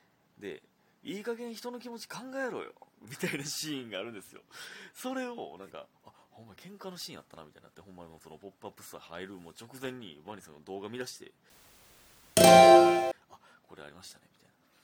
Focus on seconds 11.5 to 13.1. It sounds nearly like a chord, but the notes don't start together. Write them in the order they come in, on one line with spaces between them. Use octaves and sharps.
E5 C5 G5 F4